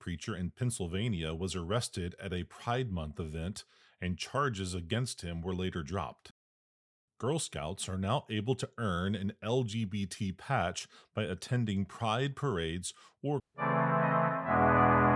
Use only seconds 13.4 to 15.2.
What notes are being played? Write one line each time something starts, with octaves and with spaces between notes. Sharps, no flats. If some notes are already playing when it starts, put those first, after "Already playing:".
C#3 E3 A3 C4 D5
D#5
E2 B2 G#3 B3 D4 E5
D5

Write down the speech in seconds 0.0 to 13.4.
preacher in Pennsylvania was arrested at a Pride Month event, and charges against him were later dropped. Girl Scouts are now able to earn an LGBT patch by attending pride parades or